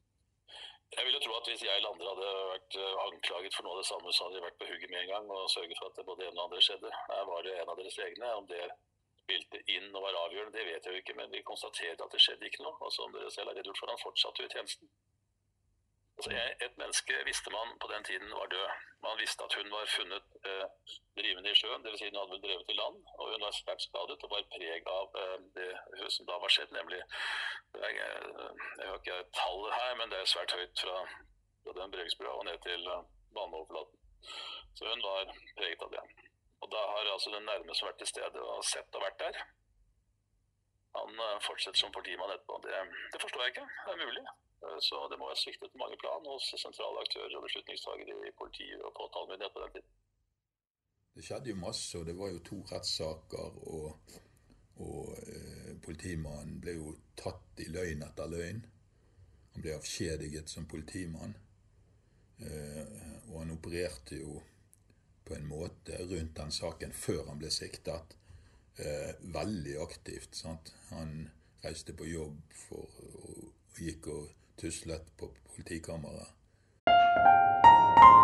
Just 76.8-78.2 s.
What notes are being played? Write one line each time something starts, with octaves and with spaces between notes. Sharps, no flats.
F5
F5
G5
A#5
A#5
C6